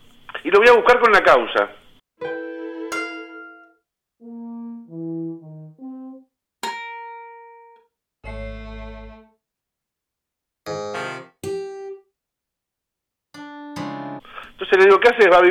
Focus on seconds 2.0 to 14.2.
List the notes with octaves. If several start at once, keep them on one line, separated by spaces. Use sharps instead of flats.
E4 A4 B4 G5
F5
A#3
E3
D#3
C4
A#4
G#1 A3 C#5 C7
G#2
C3 D#3 F3
G4
D4
C#3 F3 G#3 A3 D4 E4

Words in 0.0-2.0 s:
Y lo voy a buscar con la causa.